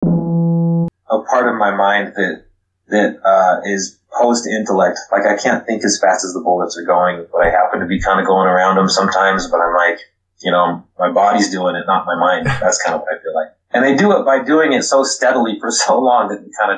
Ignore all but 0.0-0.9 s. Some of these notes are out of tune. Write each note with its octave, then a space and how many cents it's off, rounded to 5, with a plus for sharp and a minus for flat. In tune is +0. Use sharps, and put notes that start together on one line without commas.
E3 +30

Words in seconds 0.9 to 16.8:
a part of my mind that that uh, is post intellect. Like I can't think as fast as the bullets are going, but I happen to be kind of going around them sometimes. But I'm like, you know, my body's doing it, not my mind. That's kind of what I feel like. And they do it by doing it so steadily for so long that you kind